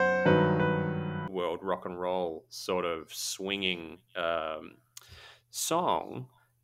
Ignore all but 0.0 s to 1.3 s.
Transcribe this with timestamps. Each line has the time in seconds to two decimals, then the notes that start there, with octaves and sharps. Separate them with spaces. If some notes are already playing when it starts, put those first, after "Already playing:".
Already playing: F#2 C5 F#5
0.25 G2 D#3 F#3 B4
0.60 B4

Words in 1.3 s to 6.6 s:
world rock and roll sort of swinging um, song